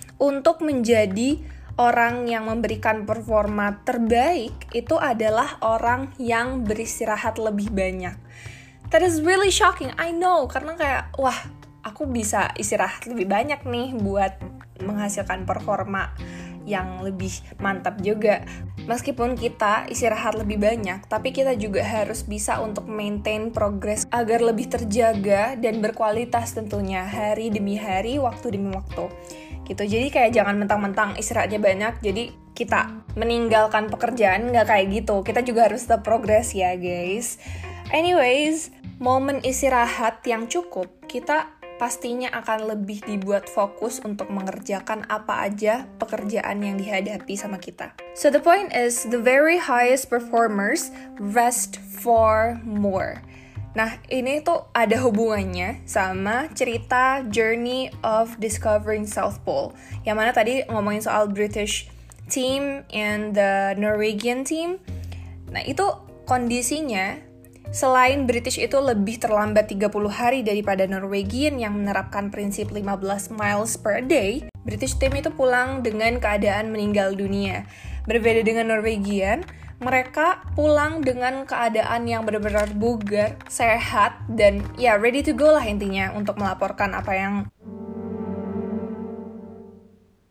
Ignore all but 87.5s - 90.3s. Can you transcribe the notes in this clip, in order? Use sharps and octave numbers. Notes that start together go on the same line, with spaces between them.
F#2 G3 A3 A#3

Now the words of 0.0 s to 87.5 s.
untuk menjadi orang yang memberikan performa terbaik itu adalah orang yang beristirahat lebih banyak. That is really shocking, I know, karena kayak, wah, aku bisa istirahat lebih banyak nih buat menghasilkan performa yang lebih mantap juga. Meskipun kita istirahat lebih banyak, tapi kita juga harus bisa untuk maintain progress agar lebih terjaga dan berkualitas tentunya hari demi hari, waktu demi waktu. Gitu. Jadi kayak jangan mentang-mentang istirahatnya banyak, jadi kita meninggalkan pekerjaan nggak kayak gitu. Kita juga harus tetap progress ya, guys. Anyways, momen istirahat yang cukup kita pastinya akan lebih dibuat fokus untuk mengerjakan apa aja pekerjaan yang dihadapi sama kita. So the point is, the very highest performers rest for more. Nah, ini tuh ada hubungannya sama cerita Journey of Discovering South Pole. Yang mana tadi ngomongin soal British team and the Norwegian team. Nah, itu kondisinya Selain British itu lebih terlambat 30 hari daripada Norwegian yang menerapkan prinsip 15 miles per day, British team itu pulang dengan keadaan meninggal dunia. Berbeda dengan Norwegian, mereka pulang dengan keadaan yang benar-benar bugar, sehat, dan ya ready to go lah intinya untuk melaporkan apa yang